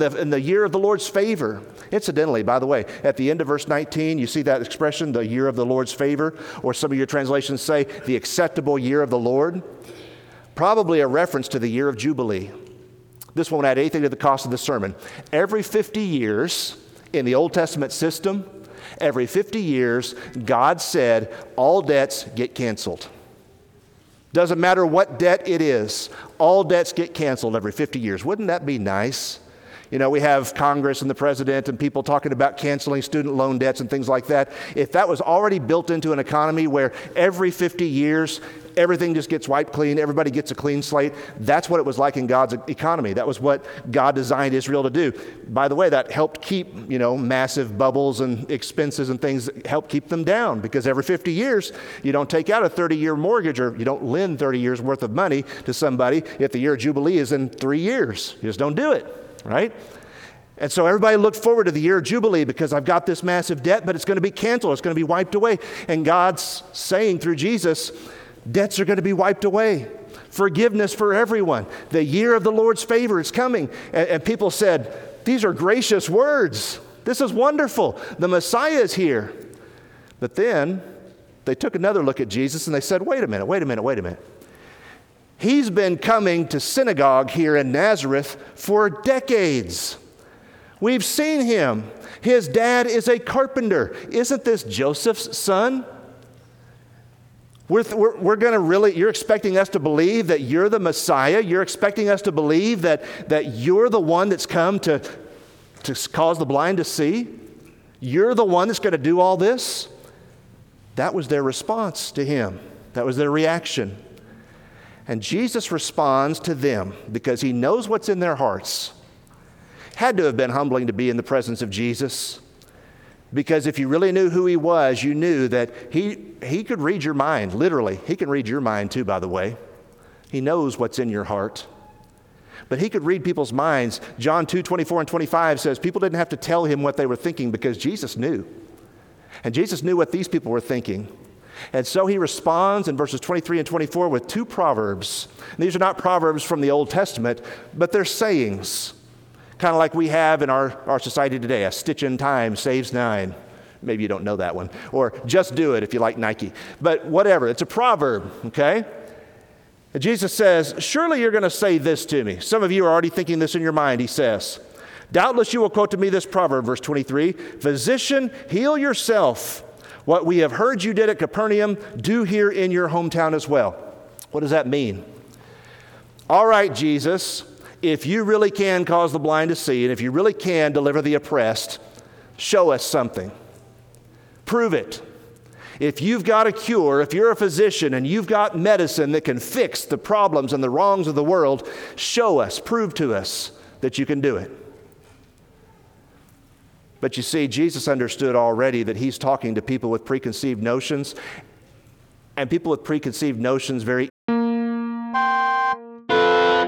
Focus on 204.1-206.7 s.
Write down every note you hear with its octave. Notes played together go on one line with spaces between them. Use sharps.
A#3
G5 C6
C4 F4 A4 B4